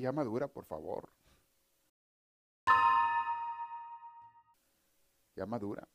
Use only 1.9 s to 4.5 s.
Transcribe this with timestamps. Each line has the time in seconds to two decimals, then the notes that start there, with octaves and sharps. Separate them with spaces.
2.67 A#5 C6 D#6 A6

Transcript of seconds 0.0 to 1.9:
ya madura, por favor.